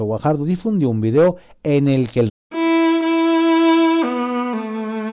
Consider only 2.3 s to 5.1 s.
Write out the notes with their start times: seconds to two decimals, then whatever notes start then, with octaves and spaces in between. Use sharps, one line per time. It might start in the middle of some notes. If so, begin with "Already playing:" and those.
2.54 E4
3.04 E4
4.04 B3
4.53 A3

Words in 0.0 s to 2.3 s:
Guajardo difundió un video en el que el